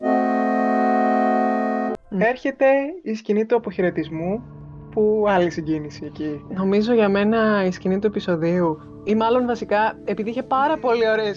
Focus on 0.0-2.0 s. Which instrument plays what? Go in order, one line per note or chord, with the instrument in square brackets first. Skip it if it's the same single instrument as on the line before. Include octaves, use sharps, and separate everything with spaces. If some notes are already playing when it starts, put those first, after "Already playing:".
[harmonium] A3 C4 F#4 D#5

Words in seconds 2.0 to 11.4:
έρχεται η σκηνή του αποχαιρετισμού που άλλη συγκίνηση εκεί. Νομίζω για μένα η σκηνή του επεισοδίου ή μάλλον βασικά, επειδή είχε πάρα πολύ ωραίες